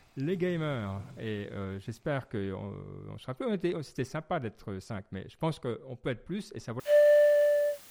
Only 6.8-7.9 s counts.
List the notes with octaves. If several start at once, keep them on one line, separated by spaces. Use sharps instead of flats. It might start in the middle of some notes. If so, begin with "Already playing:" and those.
D5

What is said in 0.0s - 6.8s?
les gamers. Et euh, j'espère qu'on on sera plus. était- C'était sympa d'être 5, mais je pense qu'on peut être plus et ça vaut